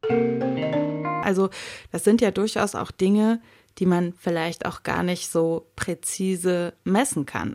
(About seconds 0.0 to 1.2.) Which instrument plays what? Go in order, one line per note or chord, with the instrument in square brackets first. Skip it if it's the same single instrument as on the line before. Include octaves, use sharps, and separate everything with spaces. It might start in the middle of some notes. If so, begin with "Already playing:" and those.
[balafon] A4
[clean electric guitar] C3 [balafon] A#3 A#4
[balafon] C4 C5
[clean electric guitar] D#3
[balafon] D#5
D4 D5
[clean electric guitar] F4